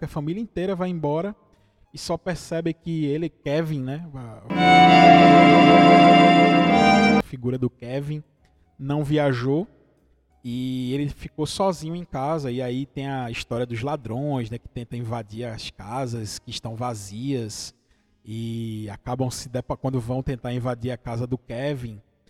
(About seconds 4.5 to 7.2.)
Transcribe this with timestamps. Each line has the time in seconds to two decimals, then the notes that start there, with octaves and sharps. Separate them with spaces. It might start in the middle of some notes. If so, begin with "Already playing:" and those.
Already playing: F2 D3 G3 C4 E4
4.59 F#5
4.89 F5
5.19 F5
6.72 D#2 D#3 G#3 B3 G5